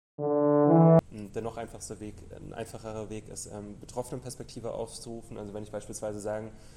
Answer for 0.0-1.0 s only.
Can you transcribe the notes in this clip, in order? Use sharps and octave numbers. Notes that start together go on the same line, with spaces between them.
D3
E3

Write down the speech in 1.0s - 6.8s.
Der noch einfachste Weg, ein einfacherer Weg ist, ähm, Betroffenenperspektive aufzurufen. Also wenn ich beispielsweise sagen,